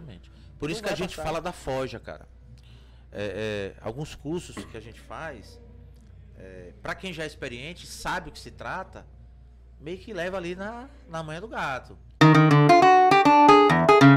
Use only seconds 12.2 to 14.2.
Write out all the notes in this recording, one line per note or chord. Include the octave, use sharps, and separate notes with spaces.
D#3
D#3
D3
F4
F#4
G4
D4
G#4
E2
G#4
C#3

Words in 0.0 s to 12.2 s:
Exatamente. Por Não isso que a gente passar. fala da Foja, cara. É, é, alguns cursos que a gente faz, é, para quem já é experiente, sabe o que se trata, meio que leva ali na, na manha do gato.